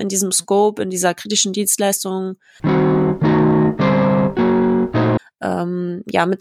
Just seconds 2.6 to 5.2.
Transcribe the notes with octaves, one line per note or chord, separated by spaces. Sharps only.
D#3 G3 C4 F#4
D#3 A3 D#4 F#4
D3 G3 C4 G4 C5
F#3 A#3 F#4
A#2 A3 D#4 F#4 C5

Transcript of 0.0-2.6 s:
in diesem Scope, in dieser kritischen Dienstleistung